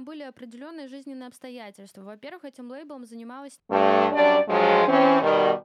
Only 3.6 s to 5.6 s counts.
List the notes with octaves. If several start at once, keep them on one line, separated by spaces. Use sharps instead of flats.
G2 A3
F#2 G3 D4 D5
G2 F3 F#3 G#3
E3 C4 C#4
B2 D#3 G3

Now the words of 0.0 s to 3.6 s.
были определенные жизненные обстоятельства. Во-первых, этим лейблом занималась